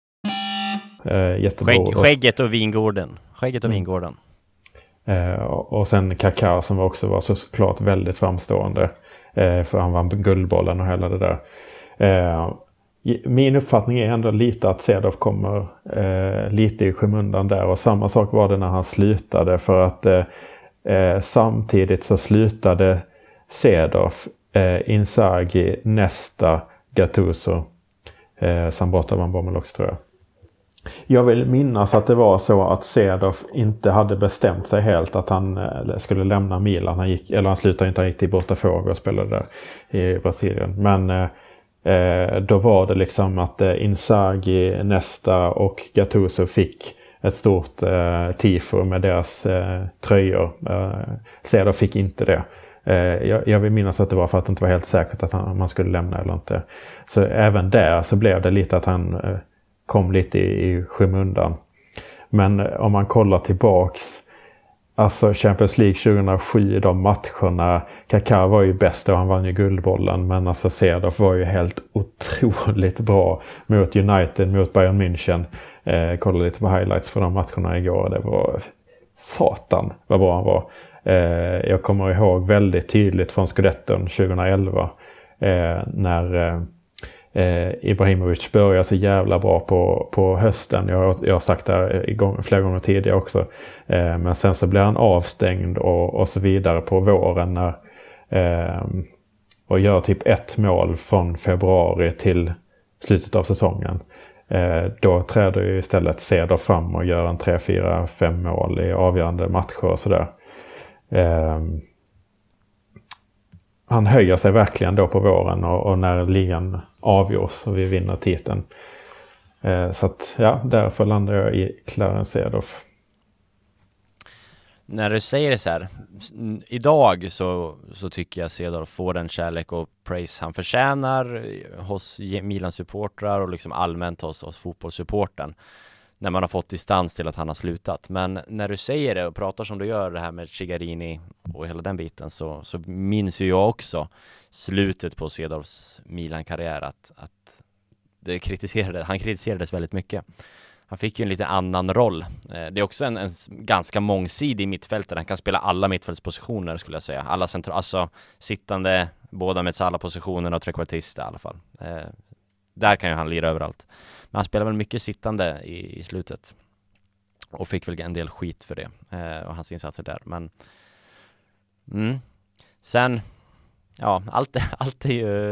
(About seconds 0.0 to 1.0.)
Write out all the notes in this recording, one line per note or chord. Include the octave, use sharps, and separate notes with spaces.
G#3 G5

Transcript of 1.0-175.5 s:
Eh, jättebra. Skägg, skägget och vingården. Skägget och mm. vingården. Eh, och sen Kaká som också var så, såklart väldigt framstående. Eh, för han vann Guldbollen och hela det där. Min uppfattning är ändå lite att Cedorf kommer eh, lite i skymundan där. Och samma sak var det när han slutade. För att eh, eh samtidigt så slutade Cedorf, eh, Inzaghi, nästa Gattuso. Eh, Sambota van bommel också tror jag. Jag vill minnas att det var så att Cedorf inte hade bestämt sig helt att han eh, skulle lämna Milan. Han gick, eller han slutade inte, han gick till Botafogo och spelade där i Brasilien. Men eh, eh, då var det liksom att eh, Inzaghi, Nesta och Gattuso fick ett stort eh, tifo med deras eh, tröjor. Eh, fick inte det. Eh, jag, jag vill minnas att det var för att det inte var helt säkert att han, man skulle lämna eller inte. Så även där så blev det lite att han eh, kom lite i, i skymundan. Men eh, om man kollar tillbaks Alltså Champions League 2007, de matcherna. Kaká var ju bäst och han vann ju Guldbollen. Men alltså Cedorf var ju helt otroligt bra mot United, mot Bayern München. Eh, kollade lite på highlights från de matcherna igår. Det var satan vad bra han var. Eh, jag kommer ihåg väldigt tydligt från Scudetton 2011. Eh, när eh, eh, Ibrahimovic börjar så jävla bra på, på hösten. Jag, jag har sagt det här igång, flera gånger tidigare också. Eh, men sen så blir han avstängd och, och så vidare på våren. När, eh, och gör typ ett mål från februari till slutet av säsongen. Eh, då träder ju istället Ceder fram och gör en 3, 4, 5 mål i avgörande matcher och sådär. Eh, han höjer sig verkligen då på våren och, och när ligan avgörs och vi vinner titeln. Eh, så att ja, därför landar jag i Clarence Cedorf. När du säger det så här, idag så, så tycker jag Cedorf får den kärlek och praise han förtjänar hos Milans supportrar och liksom allmänt hos, hos fotbollssupporten när man har fått distans till att han har slutat. Men när du säger det och pratar som du gör det här med Chigarini och hela den biten så, så minns ju jag också slutet på Cedorfs Milan-karriär att, att det kritiserade, han kritiserades väldigt mycket. Han fick ju en lite annan roll. Eh, det är också en, en ganska mångsidig mittfältare. Han kan spela alla mittfältspositioner skulle jag säga. Alla central, alltså sittande, båda med alla positionerna och trekvartista i alla fall. Eh, där kan ju han lira överallt. Men han spelade väl mycket sittande i, i slutet. Och fick väl en del skit för det eh, och hans insatser där. Men mm. sen, ja, allt, allt är ju